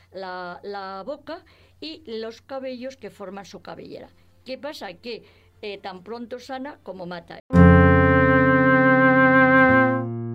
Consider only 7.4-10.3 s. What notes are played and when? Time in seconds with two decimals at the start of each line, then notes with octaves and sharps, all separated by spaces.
7.53 F2 A#2 C#3 C4
9.69 A#2